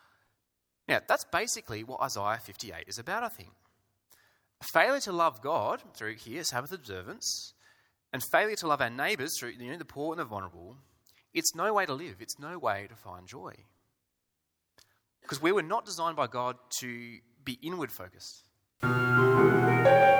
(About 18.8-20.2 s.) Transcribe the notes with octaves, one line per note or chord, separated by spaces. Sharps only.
B2 F6
C3 C6
B2 E3 G#3 F#5
A#4
C#5 G5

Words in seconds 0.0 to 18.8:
Now, that's basically what Isaiah 58 is about, I think. Failure to love God through here, Sabbath observance, and failure to love our neighbours through you know, the poor and the vulnerable, it's no way to live. It's no way to find joy. Because we were not designed by God to be inward focused,